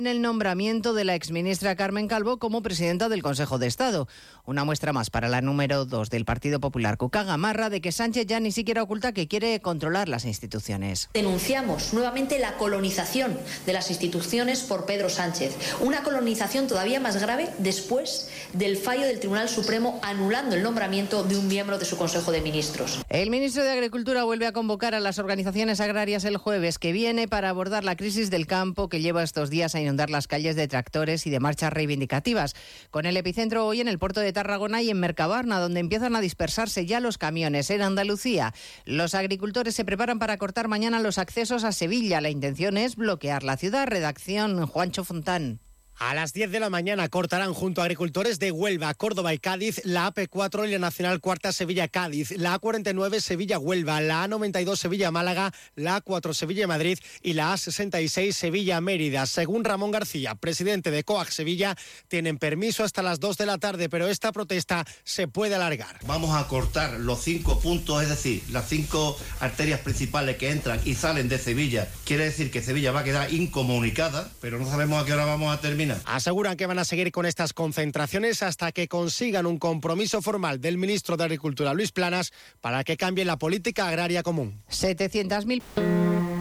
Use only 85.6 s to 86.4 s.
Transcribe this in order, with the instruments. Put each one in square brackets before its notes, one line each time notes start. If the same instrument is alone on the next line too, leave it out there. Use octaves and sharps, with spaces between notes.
[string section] F3 [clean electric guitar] G#3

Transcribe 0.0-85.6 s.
el nombramiento de la exministra Carmen Calvo como presidenta del Consejo de Estado. Una muestra más para la número dos del Partido Popular, Cuca Gamarra, de que Sánchez ya ni siquiera oculta que quiere controlar las instituciones. Denunciamos nuevamente la colonización de las instituciones por Pedro Sánchez. Una colonización todavía más grave después del fallo del Tribunal Supremo anulando el nombramiento de un miembro de su Consejo de Ministros. El ministro de Agricultura vuelve a convocar a las organizaciones agrarias el jueves que viene para abordar la crisis del campo que lleva estos días a inundar las calles de tractores y de marchas reivindicativas. Con el epicentro hoy en el puerto de Tarragona y en Mercabarna, donde empiezan a dispersarse ya los camiones. En Andalucía, los agricultores se preparan para cortar mañana los accesos a Sevilla. La intención es bloquear la ciudad. Redacción Juancho Fontán. A las 10 de la mañana cortarán junto a agricultores de Huelva, Córdoba y Cádiz la AP4 y la Nacional Cuarta Sevilla-Cádiz, la A49 Sevilla-Huelva, la A92 Sevilla-Málaga, la A4 Sevilla-Madrid y la A66 Sevilla-Mérida. Según Ramón García, presidente de COAG Sevilla, tienen permiso hasta las 2 de la tarde, pero esta protesta se puede alargar. Vamos a cortar los cinco puntos, es decir, las cinco arterias principales que entran y salen de Sevilla. Quiere decir que Sevilla va a quedar incomunicada, pero no sabemos a qué hora vamos a terminar. Aseguran que van a seguir con estas concentraciones hasta que consigan un compromiso formal del ministro de Agricultura, Luis Planas, para que cambie la política agraria común. 700.000